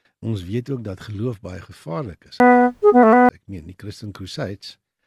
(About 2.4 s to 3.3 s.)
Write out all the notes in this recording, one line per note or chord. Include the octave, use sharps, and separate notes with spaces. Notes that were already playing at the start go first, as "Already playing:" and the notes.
Already playing: B3
G#4
B3
A3
B3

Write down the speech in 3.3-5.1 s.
Ek meen die Christian Crusades